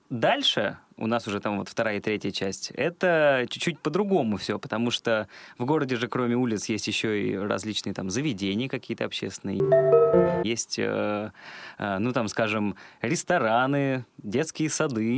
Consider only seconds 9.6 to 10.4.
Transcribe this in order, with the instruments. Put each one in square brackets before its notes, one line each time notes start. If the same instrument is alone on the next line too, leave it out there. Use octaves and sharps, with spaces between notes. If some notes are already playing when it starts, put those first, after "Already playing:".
Already playing: [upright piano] D3 [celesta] G4
[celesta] E5
A#4
[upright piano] F3 [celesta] C5